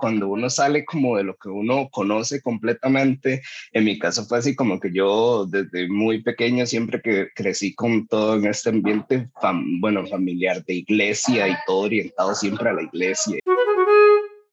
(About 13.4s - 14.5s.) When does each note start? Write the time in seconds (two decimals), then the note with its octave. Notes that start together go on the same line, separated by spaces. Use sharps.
13.46 F#4
13.56 B4
13.66 G#4
13.76 F#4
13.85 G#4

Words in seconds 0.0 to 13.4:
cuando uno sale como de lo que uno conoce completamente. En mi caso fue así como que yo desde muy pequeño siempre que crecí con todo en este ambiente, bueno, familiar de iglesia y todo orientado siempre a la iglesia